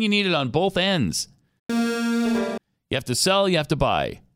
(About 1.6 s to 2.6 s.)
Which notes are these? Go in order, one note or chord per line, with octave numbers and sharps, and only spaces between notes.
A#3
A3
G3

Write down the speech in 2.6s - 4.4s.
You have to sell, you have to buy.